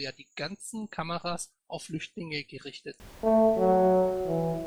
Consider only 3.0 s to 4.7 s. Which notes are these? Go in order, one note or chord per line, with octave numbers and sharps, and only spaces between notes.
A3
F#3
E3